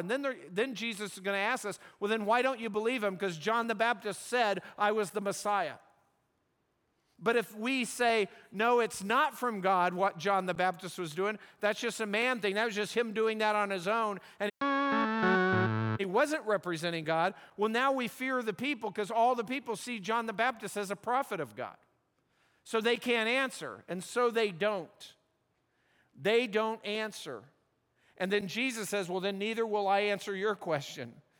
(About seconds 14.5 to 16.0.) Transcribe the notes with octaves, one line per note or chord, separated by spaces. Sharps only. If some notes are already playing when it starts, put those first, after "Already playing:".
C#4
A3
F#3
A2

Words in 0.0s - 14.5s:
And then, then Jesus is going to ask us, well, then why don't you believe him? Because John the Baptist said, I was the Messiah. But if we say, no, it's not from God what John the Baptist was doing, that's just a man thing, that was just him doing that on his own, and